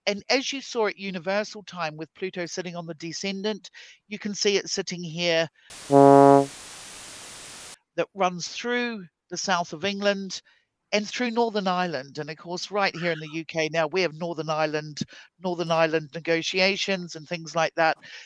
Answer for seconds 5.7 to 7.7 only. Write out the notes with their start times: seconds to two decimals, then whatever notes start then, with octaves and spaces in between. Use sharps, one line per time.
5.92 C#3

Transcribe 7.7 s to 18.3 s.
that runs through the south of England and through Northern Ireland. And of course, right here in the UK now, we have Northern Ireland, Northern Ireland negotiations and things like that.